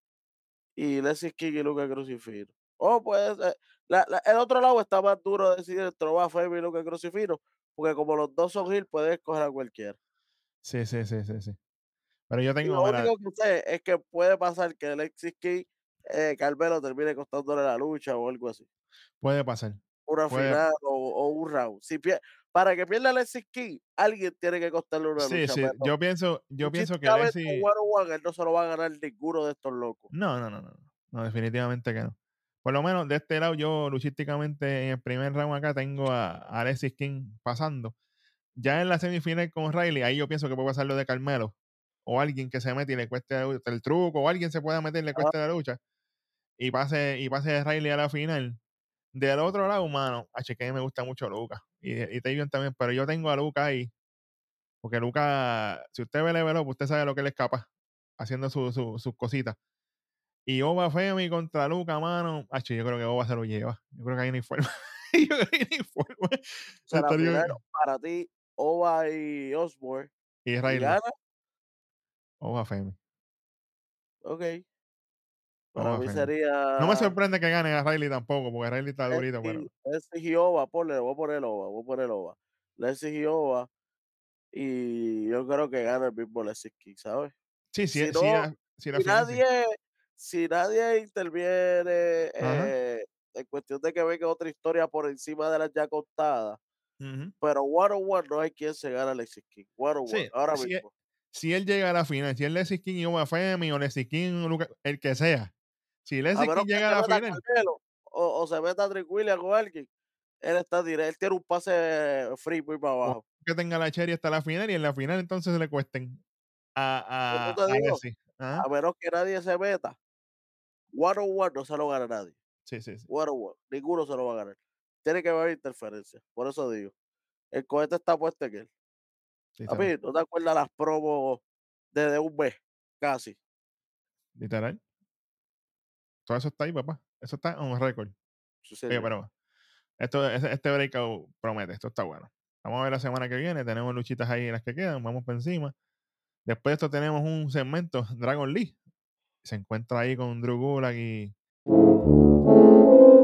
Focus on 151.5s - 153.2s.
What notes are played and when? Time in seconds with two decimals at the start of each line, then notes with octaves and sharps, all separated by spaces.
151.69 G#2 C#3 F3 A3 E4
152.04 D2
152.45 G#3 A3 C4 C#4 E4
152.86 C4 C#4 B4 C5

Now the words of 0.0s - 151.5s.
Y Alexis King y Luca Crucifino. O pues, eh, la- la- el otro lado está más duro de decidir entre Oba y Luca Crucifino. Porque como los dos son Hill, puedes escoger a cualquiera. Sí, sí, sí, sí, sí. Pero yo Y tengo, lo mira, único que sé es que puede pasar que Alexis King, eh, Carmelo termine costándole la lucha o algo así. puede pasar. Una Puede- final o, o un round. Si para que pierda Alexis King, alguien tiene que costarle una Sí, lucha. sí. pero Yo pienso, yo pienso que Alexis. él no se lo va a ganar ninguno de estos locos. No, no, no, no. No, definitivamente que no. Por lo menos de este lado, yo luchísticamente en el primer round acá tengo a a Alexis King pasando. Ya en la semifinal con Riley, ahí yo pienso que puede pasar lo de Carmelo. O alguien que se mete y le cueste la lucha, el truco, o alguien se pueda meter y le cueste la lucha. Y pase, y pase Riley a la final. Del otro lado, mano, H que me gusta mucho Lucas. Y, y Tavion también, pero yo tengo a Lucas ahí. Porque Lucas, si usted ve Up, usted sabe lo que él es capaz. Haciendo su- su- sus cositas. Y Oba Femi contra Luca, mano. H, yo creo que Oba se lo lleva. Yo creo que hay ni forma. yo creo que hay. O sea, Estaría- final para ti, Oba y Osborne. y gana, Oba Femi. ok. Para mí sería. No me sorprende que gane a Riley tampoco, porque Riley está durito, pero. Leslie Oba, ponle, voy a poner Oba, voy a poner Oba. Leslie Oba. Y yo creo que gana el mismo Leslie King, ¿sabes? Sí, sí, si no- la- la si final, sí. nadie, si nadie interviene eh, en cuestión de que venga otra historia por encima de las ya contadas, pero one on one no hay quien se gana a Alexis King. One on Sí, one, ahora sí, mismo. Si él llega a la final, si es Leslie King y Oba Femi o Leslie King, el que sea. Si A Leslie llega a la final, Carmelo o, o se meta Trick Williams o alguien, él está directo, él tiene un pase free muy para abajo. que tenga la Cherry hasta la final y en la final entonces le cuesten a, a, a. Ajá. A menos que nadie se meta, one on one no se lo gana nadie. Sí, sí, sí. One on one, ninguno se lo va a ganar. Tiene que haber interferencia, por eso digo. El cohete está puesto en él. sí, A mí, ¿no te acuerdas las promos desde un mes? Casi. Literal. Todo eso está ahí, papá. Eso está. Sí, Oye, señor. pero esto, este breakout promete, esto está bueno. Vamos a ver la semana que viene, tenemos luchitas ahí en las que quedan, vamos por encima. Después de esto tenemos un segmento, Dragon Lee. Se encuentra ahí con Drew Gulak y,